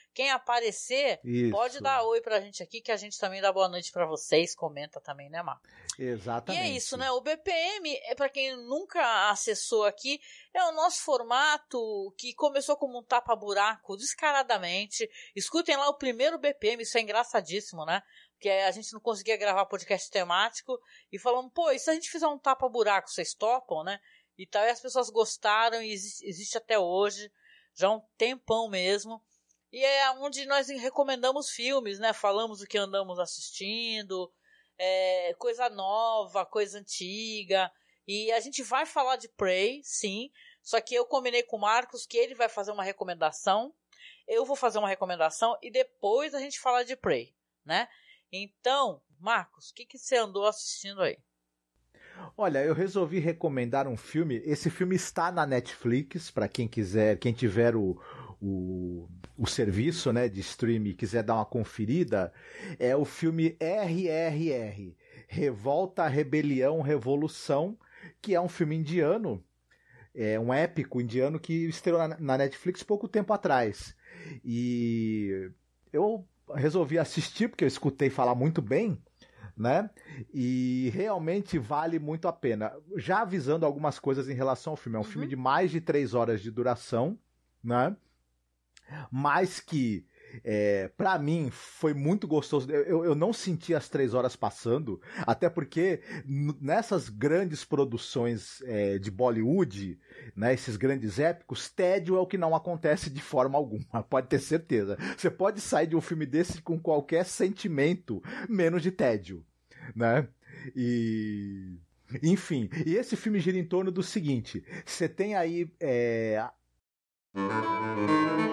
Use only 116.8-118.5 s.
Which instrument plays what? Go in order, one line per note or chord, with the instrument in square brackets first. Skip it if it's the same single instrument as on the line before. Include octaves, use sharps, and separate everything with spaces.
[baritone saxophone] G2
A2
E4
A2
G#2
D#3
E3
A3